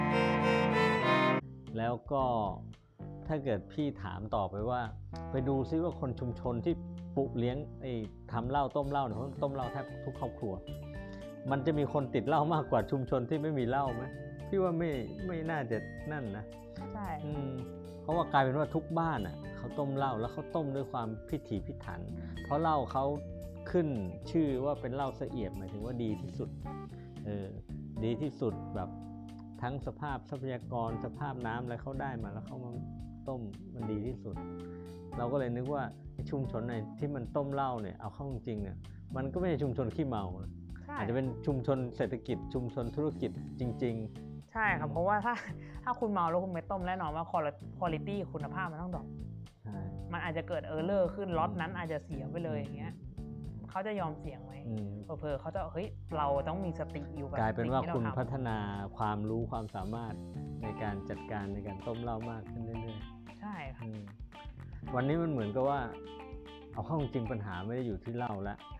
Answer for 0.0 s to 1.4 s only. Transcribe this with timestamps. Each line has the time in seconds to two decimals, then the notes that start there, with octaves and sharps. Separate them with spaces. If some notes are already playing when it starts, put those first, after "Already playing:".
Already playing: F2 D3 F3 A3
0.11 A#4 C5
0.42 A#4 C5
0.72 A4 B4
1.03 C3 D#3 G3 C4 D#4 F4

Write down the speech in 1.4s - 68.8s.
แล้วก็ถ้าเกิดพี่ถามต่อไปว่าไปดูซิว่าคนชุมชนที่ปลูกเลี้ยงไอ้ทำเหล้าต้มเหล้าเนี่ยเขาต้มเหล้าแทบทุกครอบครัวมันจะมีคนติดเหล้ามากกว่าชุมชนที่ไม่มีเหล้าไหมพี่ว่าไม่ไม่น่าจะนั่นนะใช่อืมเพราะว่ากลายเป็นว่าทุกบ้านอะเขาต้มเหล้าแล้วเขาต้มด้วยความพิถีพิถันเพราะเหล้าเขาขึ้นชื่อว่าเป็นเหล้าเสเอียบหมายถึงว่าดีที่สุดเออดีที่สุดแบบทั้งสภาพทรัพยากรสภาพน้ำอะไรเขาได้มาแล้วเขามาต้มมันดีที่สุดเราก็เลยนึกว่าไอ้ชุมชนไหนที่มันต้มเหล้าเนี่ยเอาเข้าจริงๆเนี่ยมันก็ไม่ใช่ชุมชนขี้เมานะใช่อาจจะเป็นชุมชนเศรษฐกิจ ชุมชนธุรกิจจริงใช่ครับเพราะว่าถ้าถ้าคุณเมาแล้วคุณไม่ต้มแน่นอนว่าคุณภา พคุณภาพมันต้อง drop ๆใช่ มันอาจจะเกิด error ขึ้นล็อตนั้นอาจจะเสียไปเลยอย่างเงี้ย เขาจะยอมเสี่ยงไหมอืมเผลอๆเขาจะเฮ้ยเราต้องมีสติอยู่กับกลายเป็นว่าสิ่งที่คุณทำพัฒนาความรู้ความสามารถในการจัดการในการต้มเหล้ามากขึ้นเรื่อยใช่ค่ะๆอืมวันนี้มันเหมือนกับว่าเอาเข้าจริงปัญหาไม่ได้อยู่ที่เหล้าแล้ว